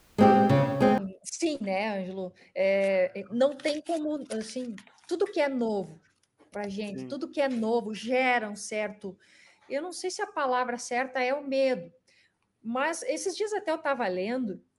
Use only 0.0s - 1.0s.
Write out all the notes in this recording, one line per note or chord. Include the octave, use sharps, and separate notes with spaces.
G#3 C4 G4
C#3
G#3 C4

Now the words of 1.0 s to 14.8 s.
sim, né, Ângelo? É, não tem como, assim, tudo que é novo para gente, sim. tudo que é novo gera um certo. Eu não sei se a palavra certa é o medo, mas esses dias até eu estava lendo